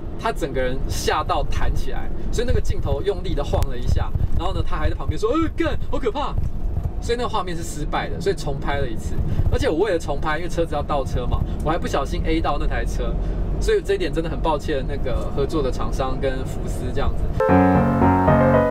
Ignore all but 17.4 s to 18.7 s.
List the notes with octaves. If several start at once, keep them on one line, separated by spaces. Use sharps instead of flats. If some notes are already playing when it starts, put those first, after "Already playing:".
Already playing: A4 C5
F#2 F#3
F#1
F#2 F#3
F#1 D#5
C5
B4 D#5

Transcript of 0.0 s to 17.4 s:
他整个人吓到弹起来，所以那个镜头用力的晃了一下，然后呢，他还在旁边说：“呃，干，好可怕！”所以那个画面是失败的，所以重拍了一次。而且我为了重拍，因为车子要倒车嘛，我还不小心 A 到那台车，所以这一点真的很抱歉那个合作的厂商跟福斯这样子，